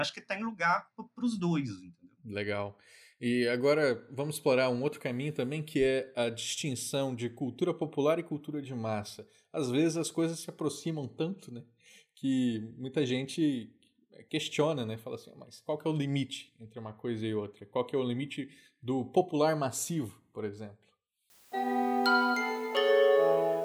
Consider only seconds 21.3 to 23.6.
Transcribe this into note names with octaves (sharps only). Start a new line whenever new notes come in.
B3 G4
F#5 B5 F6
A4 C7
G#4 A4 C#5 F#5 A6
E3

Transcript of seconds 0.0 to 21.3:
Acho que tem lugar para os dois. Entendeu? Legal. E agora vamos explorar um outro caminho também, que é a distinção de cultura popular e cultura de massa. Às vezes as coisas se aproximam tanto, né, que muita gente questiona, né, fala assim, mas qual que é o limite entre uma coisa e outra? Qual que é o limite do popular massivo, por exemplo?